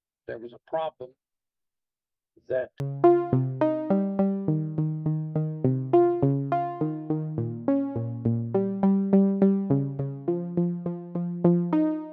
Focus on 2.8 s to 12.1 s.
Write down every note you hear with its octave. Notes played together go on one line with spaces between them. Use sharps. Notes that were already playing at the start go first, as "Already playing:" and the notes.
Already playing: C#3
F4
C3
D#4
G3
G3
D#3
D#3
D#3
D#3
C3
F4
C#3
F4
D#3
D#3
A#2
C#4
A#2
A#2
G3
G3
G3
G3
C#3
C#3
F3
F3
F3
F3
F3
D#4